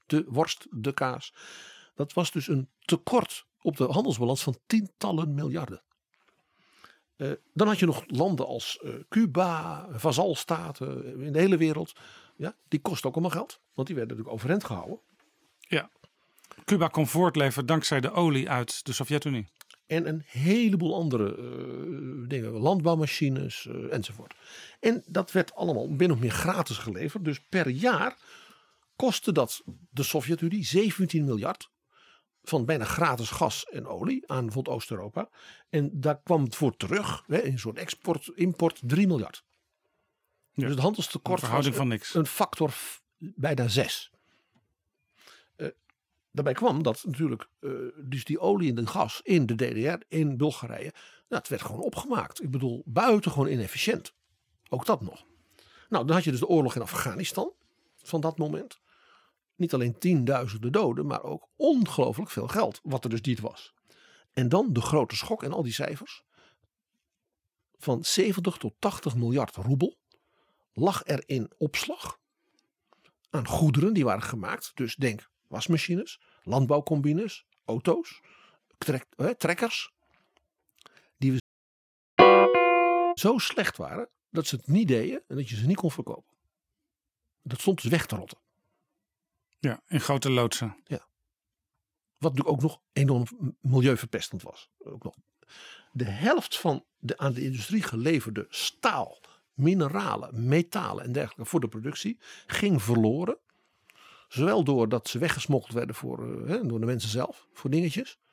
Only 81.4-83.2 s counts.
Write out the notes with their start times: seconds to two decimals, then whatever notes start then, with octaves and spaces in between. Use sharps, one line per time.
82.19 G3 F4 F#4 B4
82.54 F4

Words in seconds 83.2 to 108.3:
zo slecht waren dat ze het niet deden en dat je ze niet kon verkopen. Dat stond dus weg te rotten. Ja, in grote loodsen. Wat natuurlijk ook nog enorm milieuverpestend was. Ook nog. De helft van de aan de industrie geleverde staal, mineralen, metalen en dergelijke voor de productie ging verloren. Zowel doordat ze weggesmokkeld werden voor, eh, hè, door de mensen zelf, voor dingetjes,